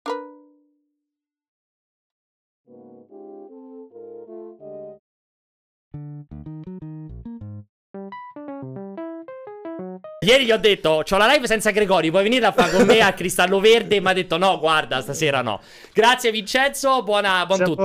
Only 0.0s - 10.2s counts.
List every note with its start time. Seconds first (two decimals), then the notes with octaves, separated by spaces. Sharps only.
0.06 D4 A#4 B4
2.66 G#2 C#3 A#3 B3 F#4 B4
3.09 G#3 C#4 D#4 F4 G4
3.49 C4 A4
3.91 G#2 F4 A4 A#4
4.27 A3 F4
4.59 D2 D3 G#3 G4 D#5
5.94 D3
6.31 D2
6.46 D#3
6.67 F#3
6.82 D#3
7.09 A#1
7.25 A#3
7.41 G#2
7.94 G3
8.12 B5
8.36 D4
8.48 C#4
8.62 C3
8.76 G3
8.97 E4
9.28 C5
9.47 G#4
9.65 E4
9.79 F#3
10.04 D#5